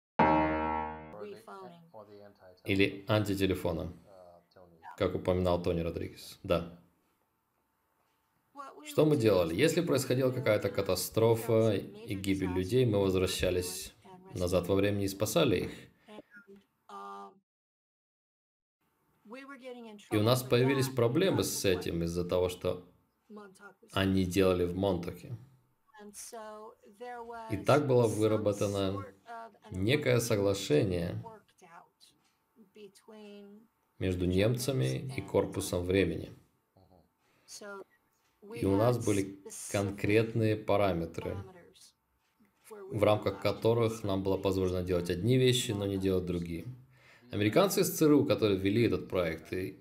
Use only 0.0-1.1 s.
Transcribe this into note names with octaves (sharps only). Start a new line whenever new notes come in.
D#2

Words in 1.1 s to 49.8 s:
или антителефона, как упоминал Тони Родригес. Да. Что мы делали? Если происходила какая-то катастрофа и гибель людей, мы возвращались назад во времени и спасали их. И у нас появились проблемы с этим из-за того, что они делали в Монтаке. И так было выработано некое соглашение между немцами и корпусом времени. И у нас были конкретные параметры, в рамках которых нам было позволено делать одни вещи, но не делать другие. Американцы из ЦРУ, которые вели этот проект,